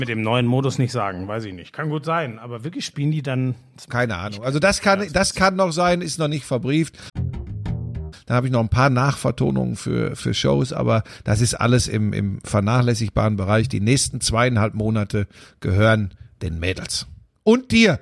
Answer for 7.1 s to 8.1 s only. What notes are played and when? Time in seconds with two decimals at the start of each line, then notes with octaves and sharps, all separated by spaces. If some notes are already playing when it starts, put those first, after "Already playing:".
7.15 F2 C3
7.33 D1 F4
7.47 G#1 E2
7.66 E2 A#2
7.95 D#2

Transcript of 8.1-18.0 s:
Da habe ich noch ein paar Nachvertonungen für, für Shows, aber das ist alles im, im vernachlässigbaren Bereich. Die nächsten zweieinhalb Monate gehören den Mädels. Und dir.